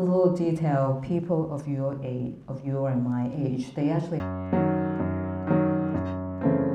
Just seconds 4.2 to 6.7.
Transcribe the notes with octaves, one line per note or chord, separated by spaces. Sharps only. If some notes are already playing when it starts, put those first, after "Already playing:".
Already playing: F#2
D#3 F#3
F#2
D#3 F#3
F#2
C#3 E3 A3 C4